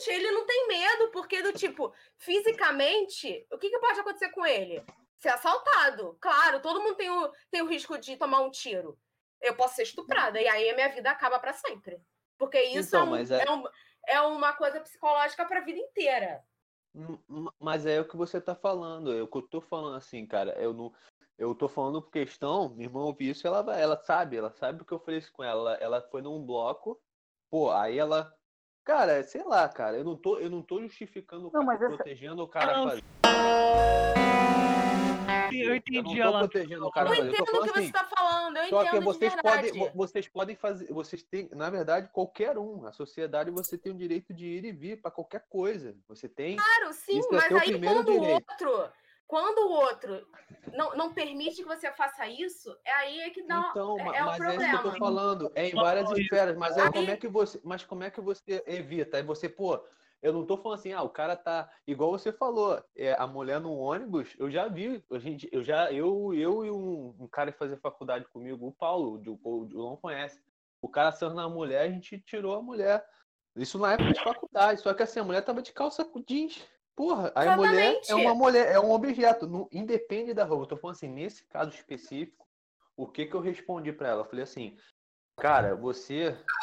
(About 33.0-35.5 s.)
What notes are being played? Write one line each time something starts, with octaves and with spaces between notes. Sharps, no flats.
A#3
A1 C#5
F#3 G3 B3 C4
G3